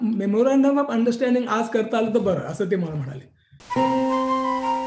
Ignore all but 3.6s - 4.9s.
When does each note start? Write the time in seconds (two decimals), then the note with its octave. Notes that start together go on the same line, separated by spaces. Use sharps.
3.70 B5
3.76 C4 A#5
4.10 C6
4.27 C6
4.44 B5
4.62 A#5